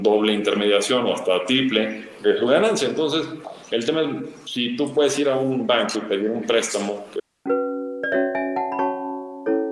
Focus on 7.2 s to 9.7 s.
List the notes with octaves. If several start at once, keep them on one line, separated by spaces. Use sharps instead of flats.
C#4 F#4 B4
D5
C#4 F#4 C#5 E5
E5 G#5
F#5 A5
B5
C#4 F#4 C#5 A5 C#6
C#4 E4 A4 C#5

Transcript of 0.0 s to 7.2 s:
doble intermediación o hasta triple de su ganancia. Entonces, el tema es, si tú puedes ir a un banco y pedir un préstamo, que